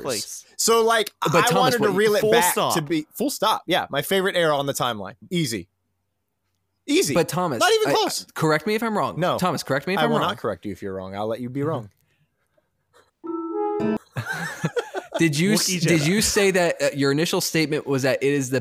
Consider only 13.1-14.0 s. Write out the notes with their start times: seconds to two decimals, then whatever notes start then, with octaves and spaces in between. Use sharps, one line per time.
13.24 E4 F4 E6
13.50 G#4
13.80 A3 D#4 E4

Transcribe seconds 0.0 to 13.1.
place. So like, But I Thomas, wanted to reel it full back stop. to be full stop. Yeah, my favorite era on the timeline. Easy, easy. But Thomas, not even I- close. correct me if I'm wrong. No. Thomas, correct me if I am wrong. I will not correct you if you're wrong. I'll let you be wrong.